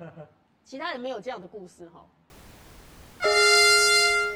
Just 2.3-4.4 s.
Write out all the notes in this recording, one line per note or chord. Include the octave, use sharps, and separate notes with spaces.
G#4 D#5 F5 E6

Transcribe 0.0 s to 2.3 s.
其他人没有这样的故事哈。